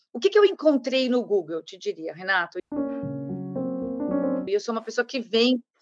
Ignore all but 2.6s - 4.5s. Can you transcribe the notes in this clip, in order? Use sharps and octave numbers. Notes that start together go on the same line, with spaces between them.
D4
A#3 C#4
C#3
F#3
A#3 C4
A#3
D4
F#3 C#4
C4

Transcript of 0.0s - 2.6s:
O que, que eu encontrei no Google, te diria, Renato?